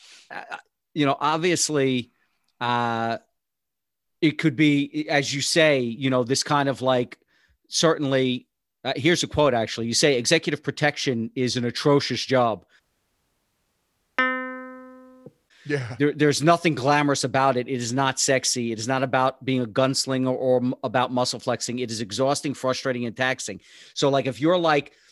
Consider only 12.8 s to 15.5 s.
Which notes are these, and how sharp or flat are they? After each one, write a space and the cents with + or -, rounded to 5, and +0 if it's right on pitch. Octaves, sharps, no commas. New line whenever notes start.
C4 -35